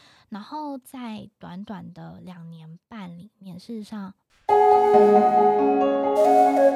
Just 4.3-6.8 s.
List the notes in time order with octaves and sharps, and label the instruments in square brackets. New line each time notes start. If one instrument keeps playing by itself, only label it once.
[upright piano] G#4 [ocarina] F#5
[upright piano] G#4
G#3
G#3
G#4
C#4
C#5
G#4
[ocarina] D#5
[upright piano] C#4 [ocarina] F#5
[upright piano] C#4
[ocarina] C#5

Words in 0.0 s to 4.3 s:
然后在短短的两年半里面，事实上